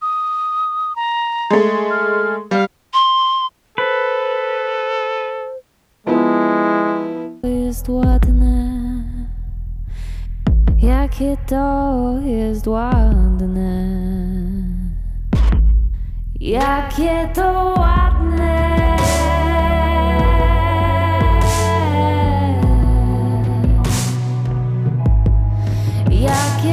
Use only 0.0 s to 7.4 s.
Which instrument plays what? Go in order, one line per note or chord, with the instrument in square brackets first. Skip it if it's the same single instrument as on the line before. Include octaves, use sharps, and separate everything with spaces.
[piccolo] D#6
A#5
[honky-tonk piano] G#3 A3
[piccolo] F6
[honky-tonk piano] G3 [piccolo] F5
[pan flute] C6
[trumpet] A4 [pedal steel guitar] B4 [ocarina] C5
[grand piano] F3 B3 [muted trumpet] G#3 [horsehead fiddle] E4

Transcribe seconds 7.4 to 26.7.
jest ładne. Jakie to jest ładne. Jakie to ładne.